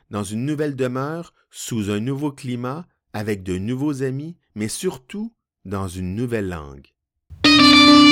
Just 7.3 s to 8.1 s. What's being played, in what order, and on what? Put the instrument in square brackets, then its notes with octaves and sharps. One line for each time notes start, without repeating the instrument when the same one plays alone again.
[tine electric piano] D4 [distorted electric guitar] D#5
[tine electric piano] C4 [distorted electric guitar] D5
[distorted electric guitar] D5
[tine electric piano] D4